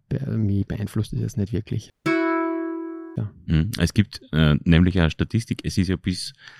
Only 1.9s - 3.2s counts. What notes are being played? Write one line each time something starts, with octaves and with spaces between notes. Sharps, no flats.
E4 F#4